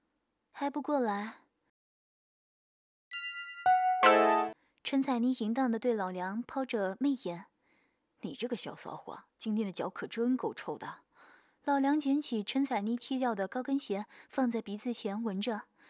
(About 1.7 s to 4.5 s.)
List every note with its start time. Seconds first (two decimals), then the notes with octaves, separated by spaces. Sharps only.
3.11 F6 B6
3.66 F#5
4.03 A3 E4 G#4 A4 C5 D#5 A5 E6